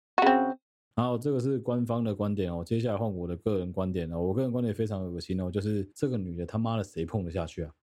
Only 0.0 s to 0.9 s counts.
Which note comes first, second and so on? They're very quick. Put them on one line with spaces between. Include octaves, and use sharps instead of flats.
F#4 C#3 C4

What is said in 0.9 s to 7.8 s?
然后这个是官方的观点哦，接下来换我的个人观点哦，我个人观点非常恶心哦，就是这个女的他妈的谁碰得下去啊？